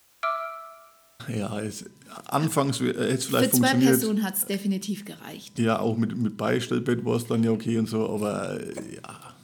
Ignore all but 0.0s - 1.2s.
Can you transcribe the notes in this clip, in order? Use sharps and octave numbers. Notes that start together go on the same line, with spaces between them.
E5 D6 E6 F6 D7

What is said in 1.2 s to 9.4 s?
ja es, anfangs äh, hätte es Für vielleicht zwei funktioniert. Personen hat es definitiv gereicht. Ja, auch mit, mit Beistellbett war es dann ja okay und so, aber ja.